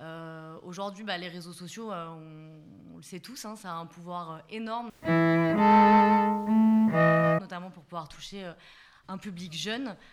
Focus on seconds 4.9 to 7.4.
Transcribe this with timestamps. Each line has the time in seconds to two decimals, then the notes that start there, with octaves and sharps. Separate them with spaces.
5.04 E3 E4
5.56 G#3 A4
6.46 A3
6.91 E3 D#5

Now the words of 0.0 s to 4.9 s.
Aujourd'hui, bah, les réseaux sociaux, on, le sait tous, hein, ça a un pouvoir énorme,